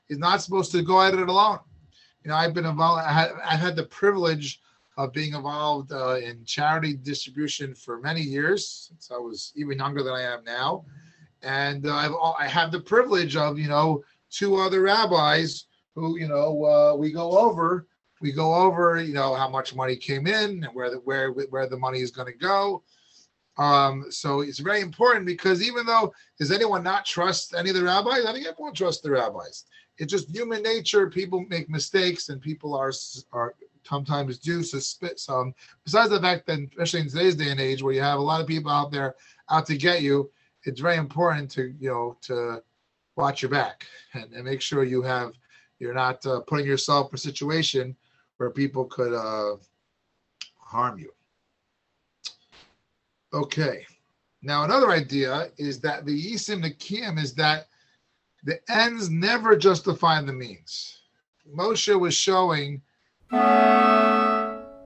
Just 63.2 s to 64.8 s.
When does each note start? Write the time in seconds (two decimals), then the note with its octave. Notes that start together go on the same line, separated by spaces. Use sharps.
63.33 A3 B3 C#4 E5